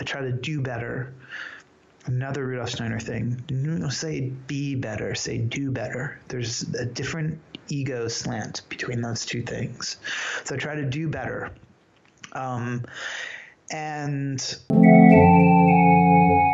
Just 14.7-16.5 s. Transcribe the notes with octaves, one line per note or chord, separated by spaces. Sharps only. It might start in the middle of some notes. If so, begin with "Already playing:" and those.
Already playing: D3 F3 A3 C4
E5 F#5
F#2 D3 F3 G5 A5
G5 A5
F#5 G#5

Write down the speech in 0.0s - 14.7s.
I try to do better. Another Rudolf Steiner thing. Don't say be better, say do better. There's a different ego slant between those two things. So I try to do better. Um, and